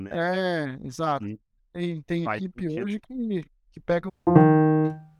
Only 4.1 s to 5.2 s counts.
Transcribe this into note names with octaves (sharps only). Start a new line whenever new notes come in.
F3
D#3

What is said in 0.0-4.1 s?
né? É, exato. Sim. Tem, tem equipe sentido. hoje que, que pega